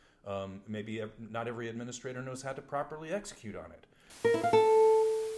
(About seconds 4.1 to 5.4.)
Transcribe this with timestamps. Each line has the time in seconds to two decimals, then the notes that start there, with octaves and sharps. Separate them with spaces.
4.24 A#4
4.34 E4
4.43 F5
4.53 A4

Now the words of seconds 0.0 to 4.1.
Um, maybe not every administrator knows how to properly execute on it,